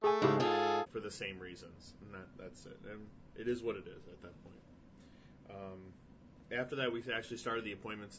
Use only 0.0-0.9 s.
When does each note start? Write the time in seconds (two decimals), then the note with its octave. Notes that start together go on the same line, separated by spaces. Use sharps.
0.04 A3 G#4 G#5
0.22 G#2 C#3 G#3 D#4 E4 G4
0.40 G#2 F4 G#4 A4 G#5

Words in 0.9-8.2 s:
for the same reasons, and that, that's it. And it is what it is at that point. Um, after that, we actually started the appointments